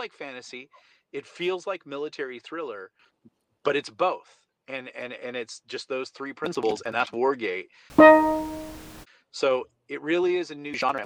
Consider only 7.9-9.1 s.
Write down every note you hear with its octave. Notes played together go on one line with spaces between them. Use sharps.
D#4 D#5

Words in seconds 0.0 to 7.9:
like fantasy. It feels like military thriller, but it's both. And and and it's just those three principles, and that's Wargate.